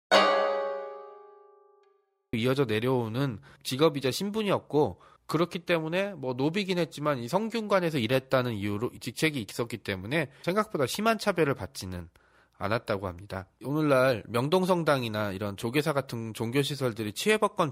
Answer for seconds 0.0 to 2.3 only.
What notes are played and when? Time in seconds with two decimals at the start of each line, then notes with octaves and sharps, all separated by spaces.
0.12 G4 G#4 C#5 D#5 F#5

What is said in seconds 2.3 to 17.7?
이어져 내려오는 직업이자 신분이었고 그렇기 때문에 뭐 노비긴 했지만 이 성균관에서 일했다는 이유로 직책이 있었기 때문에 생각보다 심한 차별을 받지는 않았다고 합니다. 오늘날 명동성당이나 이런 조계사 같은 종교시설들이 치해법권